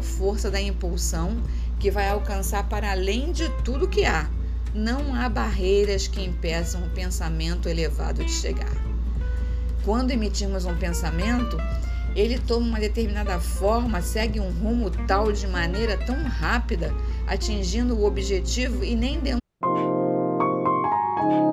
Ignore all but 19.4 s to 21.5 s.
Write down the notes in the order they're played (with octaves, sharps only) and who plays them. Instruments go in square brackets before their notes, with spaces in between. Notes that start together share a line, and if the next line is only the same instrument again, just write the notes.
[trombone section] C3 F3 A#3 D#4 [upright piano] C6
[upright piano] C#6
C6
G#5
A#5
[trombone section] C#3 F3 G#3 D#4 [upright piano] G#5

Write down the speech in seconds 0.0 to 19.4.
força da impulsão que vai alcançar para além de tudo que há. Não há barreiras que impeçam o pensamento elevado de chegar. Quando emitimos um pensamento, ele toma uma determinada forma, segue um rumo tal de maneira tão rápida, atingindo o objetivo e nem